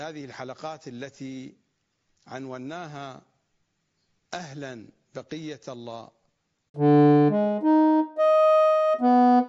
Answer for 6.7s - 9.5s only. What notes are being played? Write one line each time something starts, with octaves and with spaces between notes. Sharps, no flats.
D3
G#3
D#4
D#5
B3